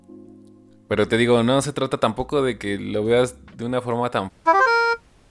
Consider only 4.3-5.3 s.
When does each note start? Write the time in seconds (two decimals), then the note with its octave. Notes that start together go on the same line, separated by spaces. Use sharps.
4.47 E4
4.53 G4
4.60 C5
4.66 A#4